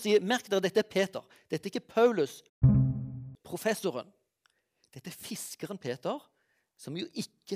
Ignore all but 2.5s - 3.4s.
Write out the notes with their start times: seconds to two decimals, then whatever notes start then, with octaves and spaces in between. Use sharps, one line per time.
2.63 C3
2.69 G#3
2.74 C3